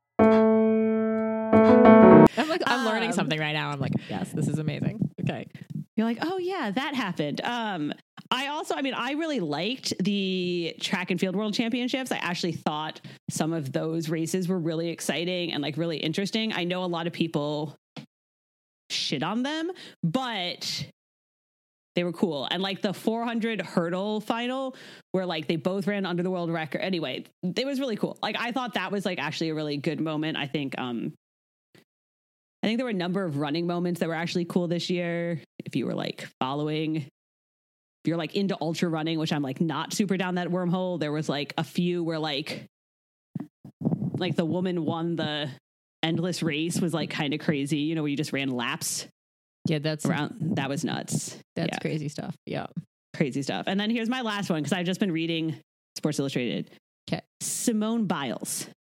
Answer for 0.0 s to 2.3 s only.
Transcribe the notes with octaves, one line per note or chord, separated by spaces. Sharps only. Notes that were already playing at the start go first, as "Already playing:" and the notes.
A3
A3
B3
A3
F#3
D#3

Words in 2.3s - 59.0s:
I'm like, I'm learning Um, something right now. I'm like, yes, this is amazing. Okay. You're like, oh yeah, that happened. Um, I also, I mean, I really liked the track and field world championships. I actually thought some of those races were really exciting and like really interesting. I know a lot of people shit on them, but they were cool. And like the 400 hurdle final, where like they both ran under the world record. Anyway, it was really cool. Like I thought that was like actually a really good moment. I think, um, I think there were a number of running moments that were actually cool this year. If you were like following, if you're like into ultra running, which I'm like not super down that wormhole, there was like a few where like, like the woman won the endless race was like kind of crazy, you know, where you just ran laps Yeah, that's around. That was nuts. that's yeah. crazy stuff. Yeah. Crazy stuff. And then here's my last one because I've just been reading Sports Illustrated. 'Kay. Simone Biles,